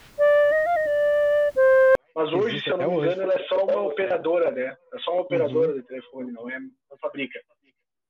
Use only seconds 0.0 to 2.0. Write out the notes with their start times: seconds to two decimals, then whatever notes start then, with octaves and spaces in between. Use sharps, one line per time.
0.19 D5
0.52 D#5
0.66 F5
0.76 D#5
0.87 D5
1.56 C5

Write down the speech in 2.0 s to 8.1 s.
mas hoje, Existe se eu não me engano, hoje. ela é só uma operadora, né? É só uma operadora uhum. de telefone, não é, não fabrica.